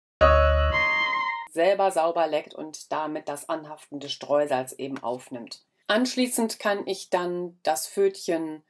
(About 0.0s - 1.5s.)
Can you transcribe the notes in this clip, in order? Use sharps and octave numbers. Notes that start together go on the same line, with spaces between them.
D2 C#5 D#5 E6 F#6
A#5 C6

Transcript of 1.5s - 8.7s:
selber sauber leckt und damit das anhaftende Streusalz eben aufnimmt. Anschließend kann ich dann das Fötchen